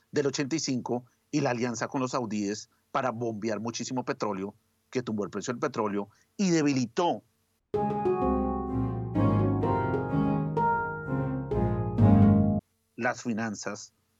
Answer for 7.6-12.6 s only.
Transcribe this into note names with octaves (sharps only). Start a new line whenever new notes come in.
D#2 C#3 G#3 G#4
G#4
F#4
C2 C3 F3 G#3 C4
C2 A#2 F3 C4
G#1 G#2 F3 A#3 C#4 D#4
F#4
F2 C3 F3 C4 A#4
G#4
D#2 D#3 G#3 C#4
G#1 F#2 D#3 G#3 A#4
C#2 C#3 F3 C4
A#1 G#2 F3 G#3 G#4
G#1 F#2 D#3 G#3 A#3 C#4
G#3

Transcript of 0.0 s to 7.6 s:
del 85 y la alianza con los saudíes para bombear muchísimo petróleo, que tumbó el precio del petróleo y debilitó